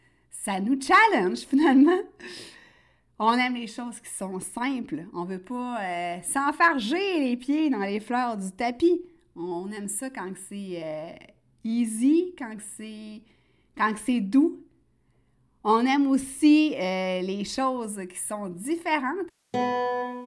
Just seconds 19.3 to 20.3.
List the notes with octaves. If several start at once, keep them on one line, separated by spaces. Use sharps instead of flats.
B3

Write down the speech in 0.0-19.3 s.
ça nous challenge finalement. On aime les choses qui sont simples. On veut pas euh, s'enfarger les pieds dans les fleurs du tapis. On aime ça quand c'est euh, easy, quand c'est doux. On aime aussi euh, les choses qui sont différentes.